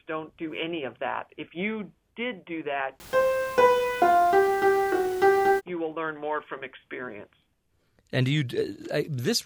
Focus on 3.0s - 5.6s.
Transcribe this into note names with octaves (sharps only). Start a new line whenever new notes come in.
C5
B4
F4
G4
G4
F#4
G4
G4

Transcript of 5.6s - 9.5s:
you will learn more from experience. And you, uh, this